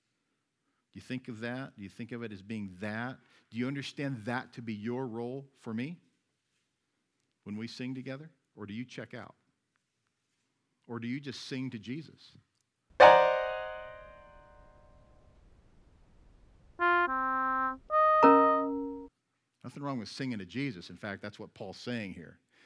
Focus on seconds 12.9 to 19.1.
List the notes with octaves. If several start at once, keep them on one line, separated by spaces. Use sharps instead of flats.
C5 D5 D#5 F#5 G#5 A#5
F4
C4
D#5
C#4 A#4 A#5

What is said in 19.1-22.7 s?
Nothing wrong with singing to Jesus. In fact, that's what Paul's saying here.